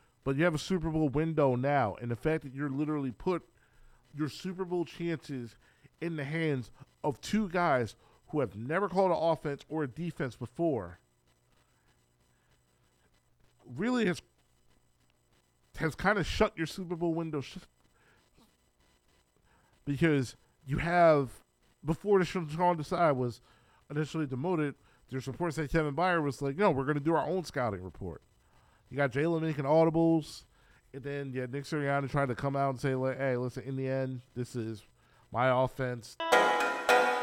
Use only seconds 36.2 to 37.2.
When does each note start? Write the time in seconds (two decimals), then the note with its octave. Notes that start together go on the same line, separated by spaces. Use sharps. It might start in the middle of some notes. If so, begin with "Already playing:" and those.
Already playing: E4
36.32 F3 G#3 B3
36.60 C#3
36.89 F3 G#3 B3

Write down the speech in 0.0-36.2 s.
But you have a Super Bowl window now, and the fact that you're literally put your Super Bowl chances in the hands of two guys who have never called an offense or a defense before really has has kind of shut your Super Bowl window sh- because you have before the Sean Desai was initially demoted. There's reports that Kevin Byard was like, "No, we're going to do our own scouting report." You got Jalen making audibles, and then yeah, Nick Sirianni trying to come out and say, like, "Hey, listen, in the end, this is my offense.